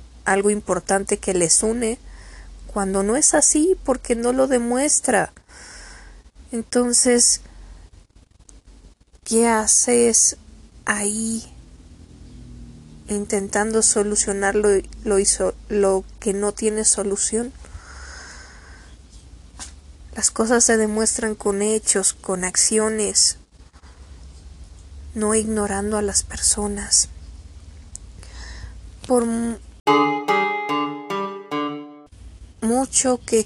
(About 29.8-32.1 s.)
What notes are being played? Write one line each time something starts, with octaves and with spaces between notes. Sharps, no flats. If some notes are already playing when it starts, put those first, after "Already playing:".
D3 G#4
G3 G#4
D3
G3
D3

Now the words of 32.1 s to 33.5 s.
mucho que